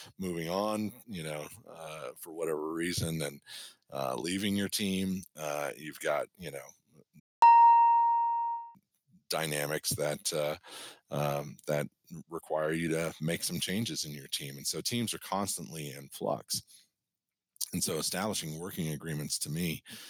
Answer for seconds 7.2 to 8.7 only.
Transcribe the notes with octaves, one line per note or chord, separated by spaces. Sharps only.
A#5